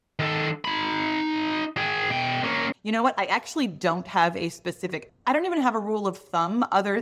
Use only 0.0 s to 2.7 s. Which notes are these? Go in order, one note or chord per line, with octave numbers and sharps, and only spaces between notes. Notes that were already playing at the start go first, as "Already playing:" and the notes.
D#3 A4
D#4 B5
G#4 G5
B2 G5
A#3 C#4